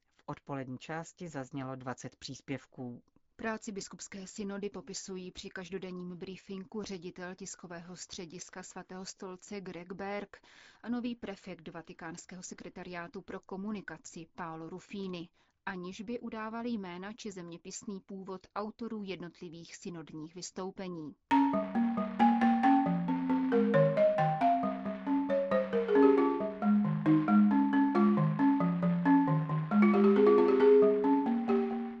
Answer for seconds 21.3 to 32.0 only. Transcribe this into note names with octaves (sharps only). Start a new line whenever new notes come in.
C#4 A#5
G3
A#3
G3
A#3 G#5
A#3 G5
C#4 G5
F3
C4
C4
G#3 A#4
D#3 C#5
G3 D#5
D#3 G5
C4 F5
G3
G3
C#4
G3 C#5
G3 C5
G3 A#4
G#4
C#4
G4
C#4 F4
G3
G#3
D#3
D#3 D#4
G#3
C#4
C#4
G#3 F4
D#3
C#4
F3
F3
C#4
D#3
D#3
G#3
F4
G#3 G4
G4
C4 G#4
F4
C4 F4
G4
C4 G#4
G3
C#4
A#3
A#3 G4
A#3